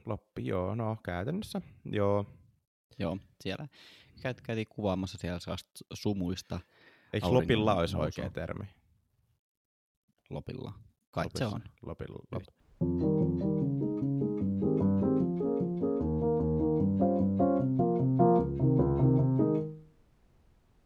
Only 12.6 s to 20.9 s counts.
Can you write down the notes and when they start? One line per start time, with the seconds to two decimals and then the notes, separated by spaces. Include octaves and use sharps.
12.81 F2
13.01 D#3 G3
13.21 F2
13.41 D#3 G3
13.61 C#3
13.81 G#3 D#4
14.01 C#3
14.21 G#3 D#4
14.40 G2
14.61 D#3 G#3 C4 G4
14.80 G2
15.00 D#3 G#3 C4 G4
15.20 F3
15.40 A#3 C#4 G#4
15.60 F3
15.80 A#3 C#4 G#4
16.00 D#2
16.20 D#3 A#3
16.40 D#2
16.59 D#3 A#3
16.80 G2
16.99 G3 C#4 F4 C5
17.20 G2
17.39 G3 C#4 F4 C5
17.59 C3
17.79 F3 A#3 F4
17.99 C3
18.19 F3 A#3 F4
18.38 C#2
18.59 C3 D#3
18.79 C#2
18.99 C3 D#3
19.19 C3
19.39 D#3 G#3 D#4 A#4